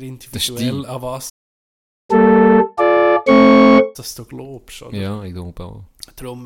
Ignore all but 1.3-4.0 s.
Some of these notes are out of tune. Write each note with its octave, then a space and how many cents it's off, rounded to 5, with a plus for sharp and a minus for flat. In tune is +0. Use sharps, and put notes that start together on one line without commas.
G3 +0 A#3 -15 A4 +0
F4 +0 A4 -40 D5 +0
A3 +0 C4 +25 C#6 +0